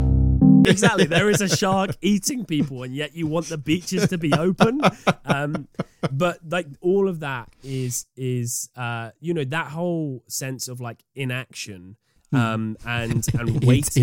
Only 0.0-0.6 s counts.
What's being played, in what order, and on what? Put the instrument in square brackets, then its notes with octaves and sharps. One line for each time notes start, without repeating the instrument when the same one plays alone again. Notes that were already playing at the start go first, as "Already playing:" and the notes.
Already playing: [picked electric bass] C2 C3
[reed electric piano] G2
D#3 G3 C4